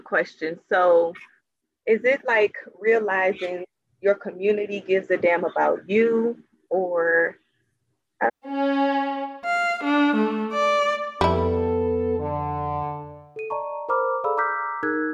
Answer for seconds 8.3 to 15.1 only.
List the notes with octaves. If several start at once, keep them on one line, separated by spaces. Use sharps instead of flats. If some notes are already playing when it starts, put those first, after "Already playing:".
C#4
F5
D4
A3
D5
F2 G3 B3 E4 A4
D3
A4 D#7
D5 D#5 A5 A#5 C#6
A#4 C5 A#5 B5 D6 F6
G#4 A4 D5 F5 B5 E6
A#5 D6 E6 F6 G6 B6
D#4 G#4 A#4 E6 F#6 G#6